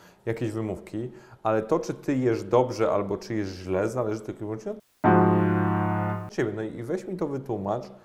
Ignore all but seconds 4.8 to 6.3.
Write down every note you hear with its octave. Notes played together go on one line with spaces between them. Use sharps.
G#2 F3 F#4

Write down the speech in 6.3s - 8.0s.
Ciebie. No i weź mi to wytłumacz,